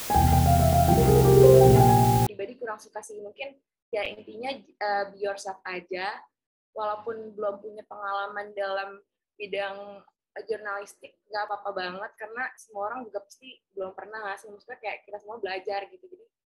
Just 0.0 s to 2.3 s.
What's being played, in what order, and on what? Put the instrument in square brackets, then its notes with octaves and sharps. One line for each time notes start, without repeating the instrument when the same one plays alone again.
[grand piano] G#5
E1 E2 C3 G5
G5
F5
E5
F5
C2 C3 F3 G5
A#4
G#4
A#4
G4
G#4
C5
E5
A#1 A#2 F3 G5
G#5
G5
G#5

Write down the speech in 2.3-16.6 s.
pribadi kurang suka sih. Mungkin ya intinya uh, be yourself aja, walaupun belum punya pengalaman dalam bidang jurnalistik nggak apa-apa banget karena semua orang juga pasti belum pernah ngasih maksudnya kayak kita semua belajar gitu jadi